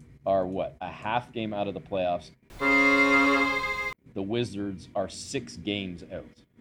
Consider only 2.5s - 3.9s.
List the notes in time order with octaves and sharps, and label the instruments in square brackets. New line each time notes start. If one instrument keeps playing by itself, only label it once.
[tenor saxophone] C#3 [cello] G#4 C5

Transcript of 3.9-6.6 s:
The Wizards are six games out.